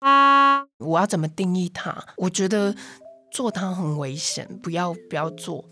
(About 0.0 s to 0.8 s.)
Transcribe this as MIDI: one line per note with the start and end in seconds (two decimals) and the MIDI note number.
0.05 0.56 61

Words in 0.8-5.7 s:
我要怎么定义他？我觉得做他很危险，不要不要做。